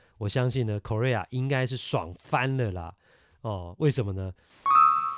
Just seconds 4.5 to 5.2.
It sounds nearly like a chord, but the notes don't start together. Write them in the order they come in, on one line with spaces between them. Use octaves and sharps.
C#6 D#6 E6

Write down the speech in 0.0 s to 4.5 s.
我相信呢，Correa 应该是爽翻了啦，哦，为什么呢？